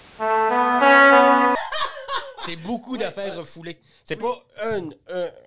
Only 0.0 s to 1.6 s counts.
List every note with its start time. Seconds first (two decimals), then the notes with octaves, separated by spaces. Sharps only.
0.20 A3
0.50 B3
0.81 C#4
1.11 B3